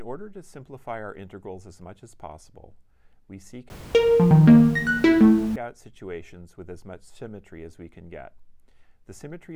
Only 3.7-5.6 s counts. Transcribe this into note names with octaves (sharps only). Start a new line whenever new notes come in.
A#4
F3
D#3
A#3
A#6
F#6
E4
A3